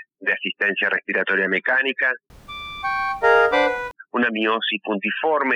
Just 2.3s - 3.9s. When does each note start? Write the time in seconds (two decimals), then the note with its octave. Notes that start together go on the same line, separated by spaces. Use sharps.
2.48 D6
2.84 G5 C#6
3.23 G#4 A#4 D#5 F5 A#5
3.52 D4 B4 C5 F#5 B5 D6
3.66 B4